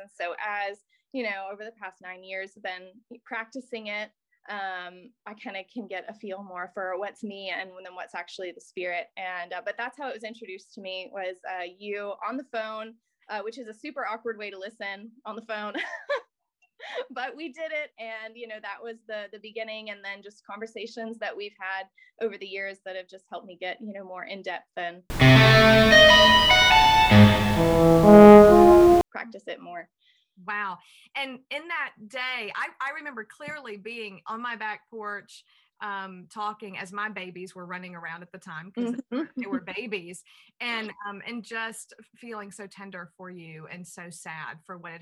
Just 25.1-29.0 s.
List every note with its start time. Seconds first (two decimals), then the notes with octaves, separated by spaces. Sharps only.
25.21 C3
25.36 A3
25.92 D#5
26.10 B5
26.51 F#5
26.72 A5
27.11 G#2
27.56 E3
28.04 G#3
28.50 F4